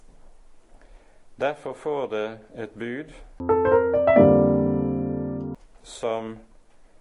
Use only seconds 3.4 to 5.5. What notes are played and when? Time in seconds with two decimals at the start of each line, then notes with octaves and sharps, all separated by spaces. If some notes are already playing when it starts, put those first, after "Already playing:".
Already playing: F2
3.49 A4
3.65 C5
3.72 A#4
3.94 D5
4.07 E5
4.16 F2 D3 G3 A#3 D5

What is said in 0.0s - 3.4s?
Derfor får det et bud